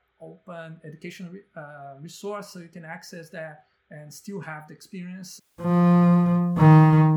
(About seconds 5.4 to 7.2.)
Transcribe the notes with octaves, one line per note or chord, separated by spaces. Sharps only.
F3
D#3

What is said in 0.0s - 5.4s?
open educational re- uh, resource, so you can access that and still have the experience.